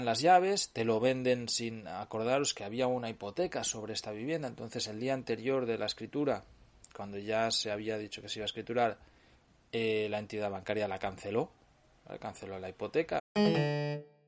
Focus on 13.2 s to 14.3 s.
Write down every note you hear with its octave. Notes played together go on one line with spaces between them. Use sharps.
G#3
E3
D3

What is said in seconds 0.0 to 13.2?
las llaves, te lo venden sin acordaros que había una hipoteca sobre esta vivienda. Entonces el día anterior de la escritura, cuando ya se había dicho que se iba a escriturar, eh, la entidad bancaria la canceló. Canceló la hipoteca.